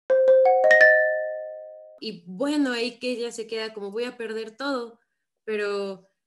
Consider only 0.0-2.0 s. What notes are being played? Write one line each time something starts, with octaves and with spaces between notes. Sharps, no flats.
C5
C5
F#5
D#5
A#6
D#5 A6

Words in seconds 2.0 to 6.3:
Y bueno, ahí que ella se queda como voy a perder todo, pero,